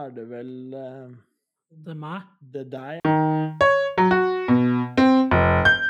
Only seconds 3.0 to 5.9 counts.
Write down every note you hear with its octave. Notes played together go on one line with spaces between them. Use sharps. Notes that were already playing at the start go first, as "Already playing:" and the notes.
D#3
C#5
F#3
F#4
B2
C4
F1
G6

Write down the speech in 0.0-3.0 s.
er det vel eh, Det er meg. det er deg,